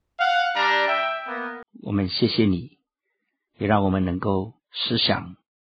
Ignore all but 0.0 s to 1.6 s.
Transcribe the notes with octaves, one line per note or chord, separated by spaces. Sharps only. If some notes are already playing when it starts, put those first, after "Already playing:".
F5 F#5
G3 D4 A#5
E5 G5
A#3 B3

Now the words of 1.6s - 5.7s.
我们谢谢你，也让我们能够思想